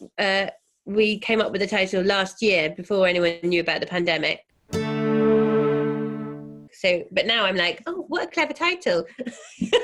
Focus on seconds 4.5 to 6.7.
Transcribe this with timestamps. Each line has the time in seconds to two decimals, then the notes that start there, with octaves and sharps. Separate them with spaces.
4.73 D3 A3 A4 E5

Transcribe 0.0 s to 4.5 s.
uh, we came up with the title last year before anyone knew about the pandemic.